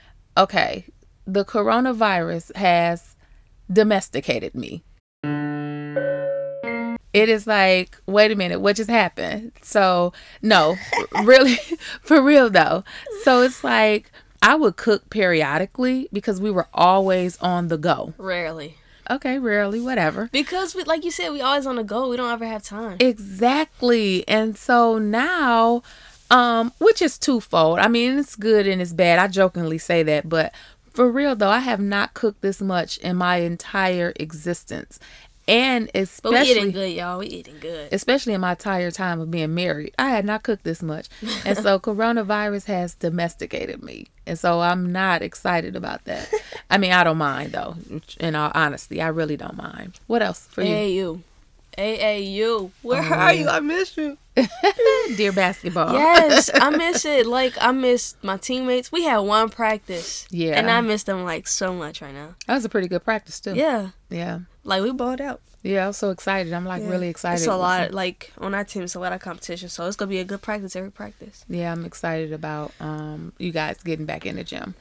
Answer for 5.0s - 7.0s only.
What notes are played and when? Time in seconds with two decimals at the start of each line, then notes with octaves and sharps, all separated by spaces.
5.23 D3
5.96 C#5
6.63 A#3 C7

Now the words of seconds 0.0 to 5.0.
Okay. The coronavirus has domesticated me